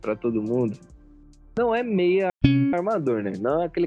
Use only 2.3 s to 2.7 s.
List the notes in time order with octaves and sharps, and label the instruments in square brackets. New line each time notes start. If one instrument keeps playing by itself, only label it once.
[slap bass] C3 C#4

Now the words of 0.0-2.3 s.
para todo mundo, não é meia